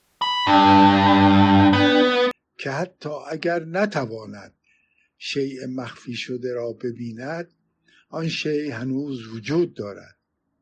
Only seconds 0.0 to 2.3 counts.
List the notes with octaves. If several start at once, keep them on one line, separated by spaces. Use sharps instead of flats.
B5
G2 D4 G5
B3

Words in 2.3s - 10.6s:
که حتی اگر نتواند شیء مخفی شده را ببیند آن شیء هنوز وجود دارد.